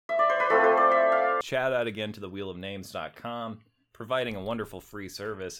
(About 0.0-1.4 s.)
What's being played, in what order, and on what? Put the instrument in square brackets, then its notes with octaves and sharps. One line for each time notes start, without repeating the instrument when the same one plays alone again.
[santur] E5
D5
C5
B4
A3 C4 F4 A4
C5
D5
E5
F5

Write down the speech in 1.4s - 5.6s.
Shout out again to the wheelofnames.com, providing a wonderful free service.